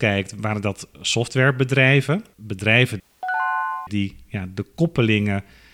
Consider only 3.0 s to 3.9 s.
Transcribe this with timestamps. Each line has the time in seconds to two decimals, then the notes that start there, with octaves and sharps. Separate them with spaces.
3.23 F#5
3.28 F#6
3.34 A5
3.40 C6